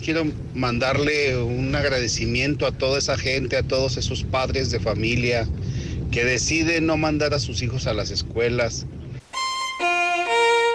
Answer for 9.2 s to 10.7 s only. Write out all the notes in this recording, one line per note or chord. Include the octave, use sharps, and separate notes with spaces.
C6
F4
A#4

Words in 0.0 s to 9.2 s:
quiero mandarle un agradecimiento a toda esa gente, a todos esos padres de familia que deciden no mandar a sus hijos a las escuelas.